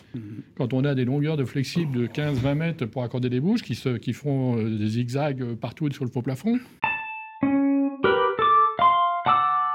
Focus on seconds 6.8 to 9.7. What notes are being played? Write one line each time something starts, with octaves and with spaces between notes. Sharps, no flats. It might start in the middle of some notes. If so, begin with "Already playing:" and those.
A5
C#4
G4 A#4 B4
A4 D6
F5 C6
F#5 A5 D6 E6